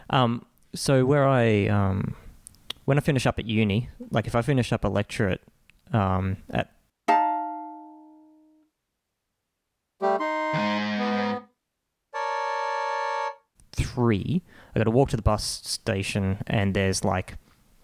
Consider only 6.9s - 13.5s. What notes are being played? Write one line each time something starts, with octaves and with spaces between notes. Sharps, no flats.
D#4 F5 A5
G3 A3 G4
D#4 C6
D#2 G#2
B3
A#4 C#5 D5 A5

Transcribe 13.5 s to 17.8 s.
three, I got to walk to the bus station, and there's like